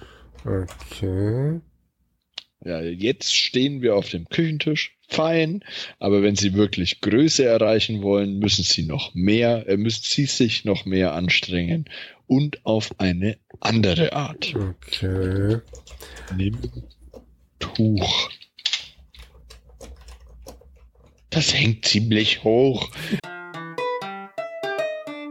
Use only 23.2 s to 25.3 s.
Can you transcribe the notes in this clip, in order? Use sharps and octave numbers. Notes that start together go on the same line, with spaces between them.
F3
E3
B4
G3
E5
G4
D#5
D4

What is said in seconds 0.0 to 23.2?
Okay. ja, jetzt stehen wir auf dem Küchentisch. Fein, aber wenn Sie wirklich Größe erreichen wollen, müssen Sie noch mehr, äh, müssen Sie sich noch mehr anstrengen und auf eine andere Art. Okay. Nimm Tuch. Das hängt ziemlich hoch.